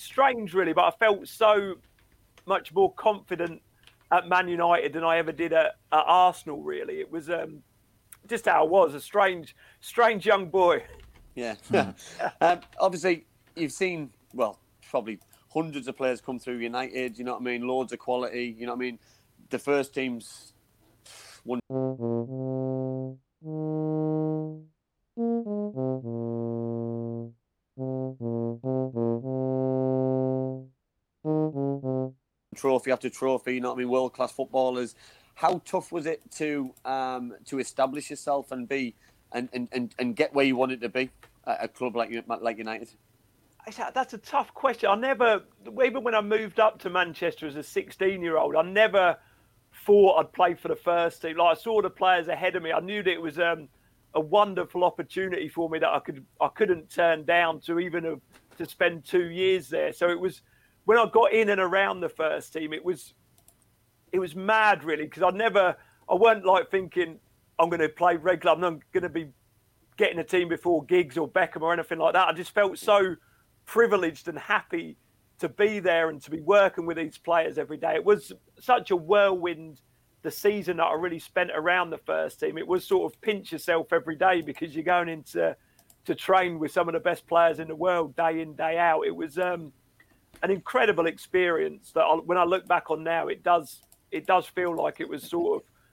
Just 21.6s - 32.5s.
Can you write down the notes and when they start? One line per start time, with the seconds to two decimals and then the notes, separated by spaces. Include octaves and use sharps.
21.70 C3
22.00 A#2
22.29 C3
23.44 D#3
25.18 A#3
25.46 G#3
25.76 C3
26.04 A#2
27.79 C3
28.21 A#2
28.65 C3
28.94 A#2
29.23 C3
31.25 D#3
31.55 C#3
31.84 C3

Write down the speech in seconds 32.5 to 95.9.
trophy after trophy, you know what I mean? World class footballers. How tough was it to um, to establish yourself and be and, and, and, and get where you wanted to be at a club like like United? That's a tough question. I never, even when I moved up to Manchester as a 16 year old, I never thought I'd play for the first team. Like I saw the players ahead of me. I knew that it was um, a wonderful opportunity for me that I could I couldn't turn down to even have, to spend two years there. So it was when I got in and around the first team, it was it was mad really because I never I weren't like thinking I'm going to play regular. I'm not going to be getting a team before Giggs or Beckham or anything like that. I just felt so privileged and happy to be there and to be working with these players every day. It was such a whirlwind the season that I really spent around the first team. It was sort of pinch yourself every day because you're going into to train with some of the best players in the world day in day out. It was um, an incredible experience that I, when I look back on now, it does it does feel like it was sort of